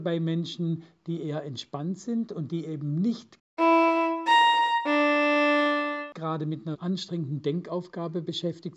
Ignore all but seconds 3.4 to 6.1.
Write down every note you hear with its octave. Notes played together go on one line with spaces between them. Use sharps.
E4
A#5
D4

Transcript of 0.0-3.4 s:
bei Menschen, die eher entspannt sind und die eben nicht